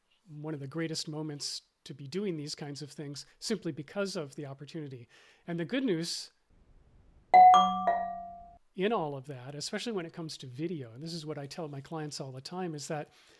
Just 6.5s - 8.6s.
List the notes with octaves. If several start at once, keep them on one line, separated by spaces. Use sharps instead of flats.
F#5
D6
F5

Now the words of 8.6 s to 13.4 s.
in all of that, especially when it comes to video, and this is what I tell my clients all the time, is that